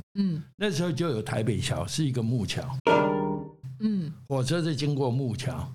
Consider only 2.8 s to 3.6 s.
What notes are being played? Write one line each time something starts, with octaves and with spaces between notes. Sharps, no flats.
C#2 D#3 G3 D4 A#4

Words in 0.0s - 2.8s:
嗯，那时候就有台北桥，是一个木桥。